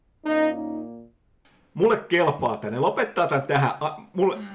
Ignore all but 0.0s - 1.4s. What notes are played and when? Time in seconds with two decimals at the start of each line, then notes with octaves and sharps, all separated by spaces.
0.25 A#2 A#3 C#4 D#4
0.53 D#4